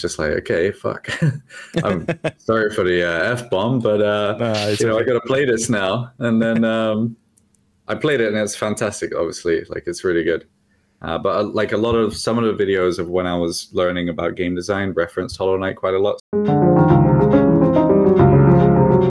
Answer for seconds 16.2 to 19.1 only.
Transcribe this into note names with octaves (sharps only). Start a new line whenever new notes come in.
G#3
D3
F3
D#3
C#2
C3
G#3
C#4
E3
C4
D#4
G3
F#3
C#2
C#3
F3
G#3
C3
F#3